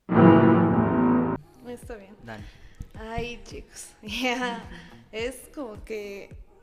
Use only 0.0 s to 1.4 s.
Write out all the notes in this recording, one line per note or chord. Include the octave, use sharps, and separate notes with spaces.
F#1 A2 E3 F3
A1 E2